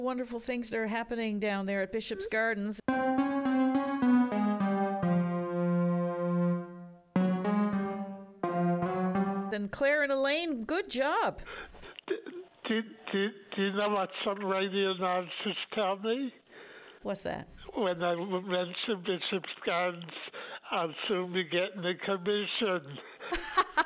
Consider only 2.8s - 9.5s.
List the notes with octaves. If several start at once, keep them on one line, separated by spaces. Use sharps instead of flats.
C4
C#4
C4
C#4
B3
G#3
G3
F3
F#3
G#3
G3
F3
F3
F#3
G3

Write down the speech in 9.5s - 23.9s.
And Claire and Elaine, good job. Do, do, do you know what some radio announcers tell me? What's that? When I mention Bishop's Gardens, I'll soon be getting a commission.